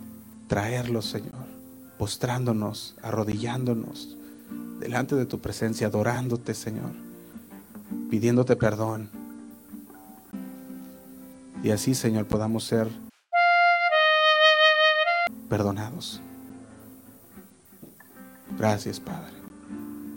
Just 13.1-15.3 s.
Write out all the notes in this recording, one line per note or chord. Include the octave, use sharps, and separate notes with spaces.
F5
D#5
F5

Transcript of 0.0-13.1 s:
traerlos, Señor, postrándonos, arrodillándonos delante de tu presencia, adorándote, Señor, pidiéndote perdón. Y así, Señor, podamos ser